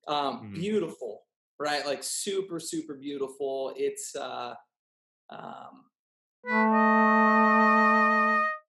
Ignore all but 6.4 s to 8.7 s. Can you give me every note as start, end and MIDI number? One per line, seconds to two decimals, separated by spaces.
6.47 8.42 57
6.47 6.63 71
6.73 8.52 75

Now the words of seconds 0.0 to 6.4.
Um, mm. Beautiful, right? Like super super beautiful. It's uh um,